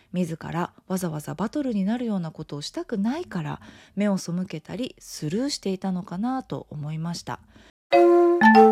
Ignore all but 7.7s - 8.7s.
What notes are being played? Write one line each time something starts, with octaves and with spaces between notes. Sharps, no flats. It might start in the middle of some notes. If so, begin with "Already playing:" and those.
F4 C#5 F5
A3 A5 A6
A4 G5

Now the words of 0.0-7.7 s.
自らわざわざバトルになるようなことをしたくないから目を背けたりスルーしていたのかなと思いました。